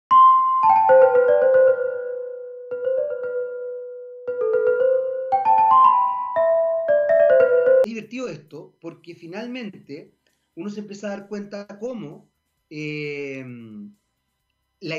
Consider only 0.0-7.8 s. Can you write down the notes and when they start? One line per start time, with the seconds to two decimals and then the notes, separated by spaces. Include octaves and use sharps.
0.11 C6
0.63 A5
0.69 G5
0.76 A5
0.89 C5
1.02 B4
1.15 B4
1.28 D5
1.42 C5
1.54 C5
1.67 B4
2.71 B4
2.85 C5
2.98 D5
3.10 B4
3.23 B4
4.28 B4
4.41 A4
4.53 B4
4.67 B4
4.80 C5
5.32 G5
5.45 A5
5.58 A5
5.71 C6
5.84 B5
6.36 E5
6.88 D5
7.09 E5
7.20 D5
7.30 C5
7.40 B4
7.66 C5